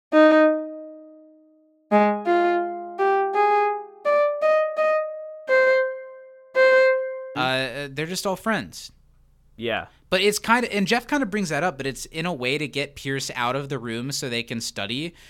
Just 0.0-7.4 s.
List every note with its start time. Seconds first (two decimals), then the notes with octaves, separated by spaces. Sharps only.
0.13 D#4
1.92 G#3
2.27 F4
2.99 G4
3.35 G#4
4.05 D5
4.42 D#5
4.77 D#5
5.49 C5
6.56 C5